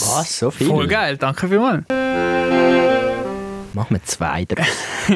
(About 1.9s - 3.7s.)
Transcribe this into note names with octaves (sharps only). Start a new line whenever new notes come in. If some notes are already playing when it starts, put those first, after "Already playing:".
Already playing: C4
F2
C3 F3
A#2
G3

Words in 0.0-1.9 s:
Was? So viel? Voll geil, danke vielmals.